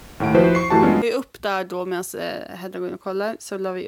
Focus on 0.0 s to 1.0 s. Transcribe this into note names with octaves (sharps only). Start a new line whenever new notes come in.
D#2 A2 F#5 D7
F3 E4 F#4 B4 C5
C#6 C7
F#2 E3 A3 F#4 G4 A5
F#3 G#3 B3 C#4 D4 F4